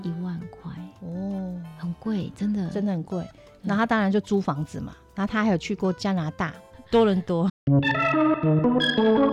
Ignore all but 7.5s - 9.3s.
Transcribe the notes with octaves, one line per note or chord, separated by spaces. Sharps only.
C#3
A5
E5
D#4
D#3
B3
G#6
A3
C#4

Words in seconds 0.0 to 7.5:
一万块，哦，很贵，真的，真的很贵。然后他当然就租房子嘛，然后他还有去过加拿大。多伦多。